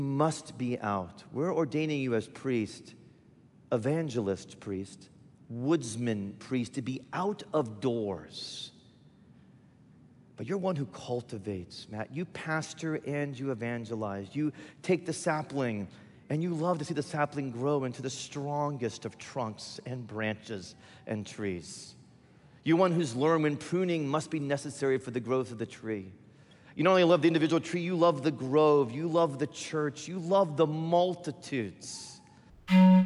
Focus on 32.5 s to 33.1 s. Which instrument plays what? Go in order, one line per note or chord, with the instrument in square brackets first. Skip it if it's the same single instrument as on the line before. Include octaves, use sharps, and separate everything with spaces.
[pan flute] F#3